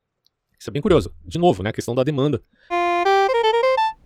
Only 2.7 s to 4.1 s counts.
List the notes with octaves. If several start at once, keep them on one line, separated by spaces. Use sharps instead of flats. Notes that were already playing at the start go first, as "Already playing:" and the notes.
Already playing: F4
G4
C5
A#4
A4
A#4
C5
A5